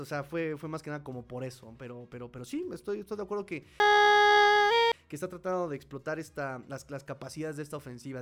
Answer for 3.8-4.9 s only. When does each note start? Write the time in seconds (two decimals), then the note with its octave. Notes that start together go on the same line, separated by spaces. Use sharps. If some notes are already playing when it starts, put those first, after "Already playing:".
Already playing: G#4
4.70 A#4